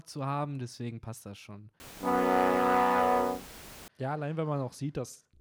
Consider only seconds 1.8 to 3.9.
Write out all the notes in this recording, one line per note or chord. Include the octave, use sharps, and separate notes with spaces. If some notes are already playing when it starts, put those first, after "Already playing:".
F#2 B3